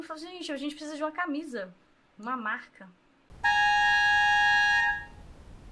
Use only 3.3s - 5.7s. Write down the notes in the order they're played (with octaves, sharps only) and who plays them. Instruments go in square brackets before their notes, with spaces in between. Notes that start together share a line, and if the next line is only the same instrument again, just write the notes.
[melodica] G#5 A#5